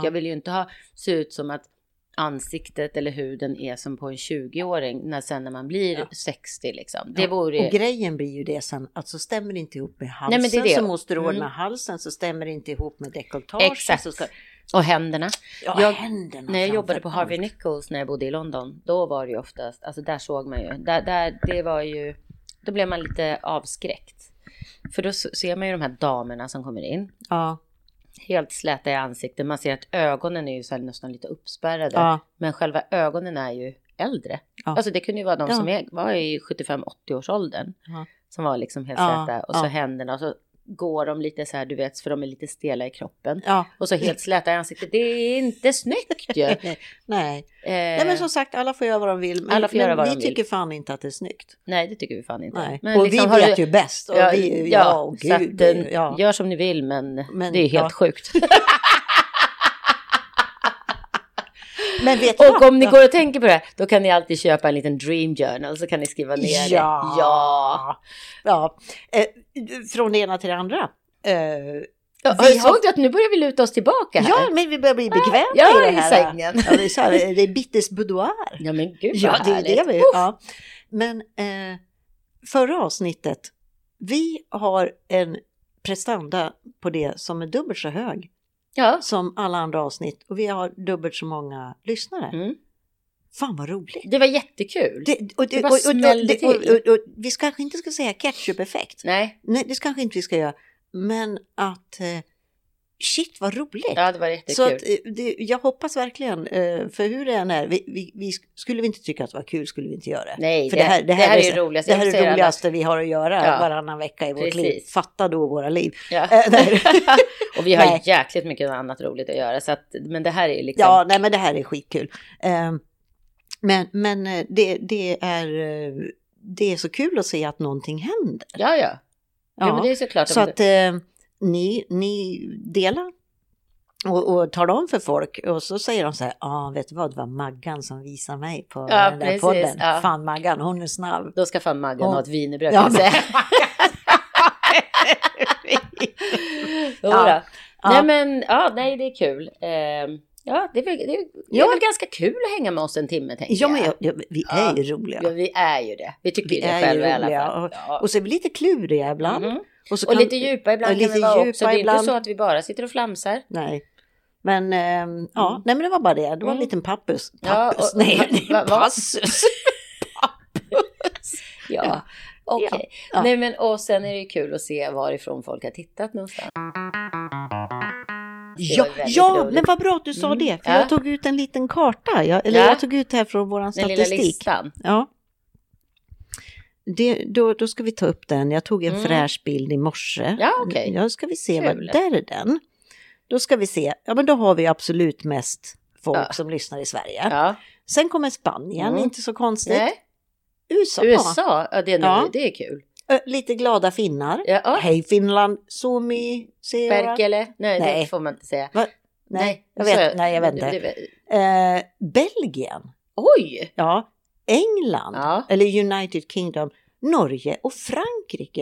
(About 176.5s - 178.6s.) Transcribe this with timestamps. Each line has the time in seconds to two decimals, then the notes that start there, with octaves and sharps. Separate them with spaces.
176.56 E3
176.75 F#3
176.94 G#3
177.13 E3
177.32 C#3
177.51 G#2
177.71 B2
177.81 G#3
177.89 B3
178.09 G#3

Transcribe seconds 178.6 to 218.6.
Det Ja, ja roligt. men vad bra att du sa Mm. det. För Ja. jag tog ut en liten karta. Jag, eller Ja. jag tog ut det här från vår Den lilla statistik. listan. Ja. Det, då, då ska vi ta upp den. Jag tog en Mm. fräsch bild i morse. Ja, okej. Ja, ska vi se. Vad, där är den. Då ska vi se. Ja, men då har vi absolut mest folk Ja. som lyssnar i Sverige. Ja. Sen kommer Spanien, Mm. inte så konstigt. Nej. USA, USA, ja det är, nog, Ja. det är kul. Lite glada finnar. Ja. Hej Finland, Suomi. Perkele? Nej, Nej. det får man inte säga. Va? Nej, jag vet, nej, jag vet inte. Eh, Belgien, Oj! ja. England, Ja. eller United Kingdom, Norge och Frankrike.